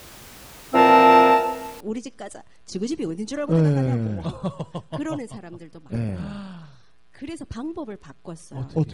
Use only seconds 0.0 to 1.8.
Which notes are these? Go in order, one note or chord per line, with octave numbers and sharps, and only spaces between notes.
A#2 E3 F3 C4 A#4 A5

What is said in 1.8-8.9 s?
우리 집 가자. 지구 집이 어딘 줄 알고 네. 나가냐고 그러는 사람들도. 네. 그래서 방법을 바꿨어요. 어떻게?